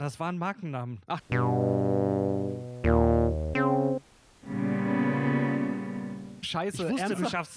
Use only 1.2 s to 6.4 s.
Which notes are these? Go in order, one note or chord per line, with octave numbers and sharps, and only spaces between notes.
G2 B2
D#2 A#2
C#3 C4
A#2 C#3 G3 B3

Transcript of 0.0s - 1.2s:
das waren Markennamen. Ach